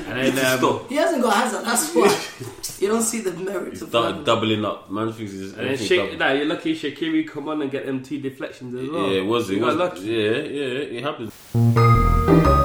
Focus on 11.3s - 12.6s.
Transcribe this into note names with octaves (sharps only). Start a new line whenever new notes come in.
A#2
A#2 A#3 D#6 C7
E1
D#3 E3 D4 G4
C#2 C#5 D#6